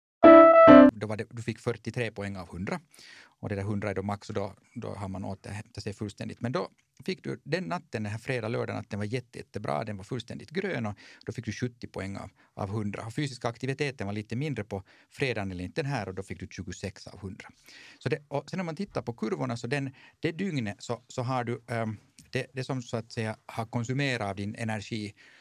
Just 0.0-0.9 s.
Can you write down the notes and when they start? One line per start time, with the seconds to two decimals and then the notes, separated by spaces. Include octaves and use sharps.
0.24 D4 E4 E5
0.53 E5
0.67 C4 D4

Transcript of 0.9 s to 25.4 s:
Då var det, du fick 43 poäng av 100 och det där 100 är då max och då, då har man återhämtat sig fullständigt. Men då fick du den natten, den här fredag, lördag natten var jätte, jättebra. Den var fullständigt grön och då fick du 70 poäng av, av 100. Och fysiska aktiviteten var lite mindre på fredagen eller inte den här och då fick du 26 av 100. Så det, och sen om man tittar på kurvorna så den, det dygnet så, så har du um, det, det som så att säga har konsumerat av din energi